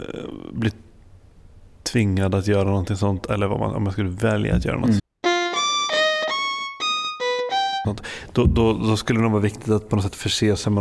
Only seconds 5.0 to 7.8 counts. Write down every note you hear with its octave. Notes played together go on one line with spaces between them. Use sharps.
F4
D6
D#5
C#6
D#6
B4
G5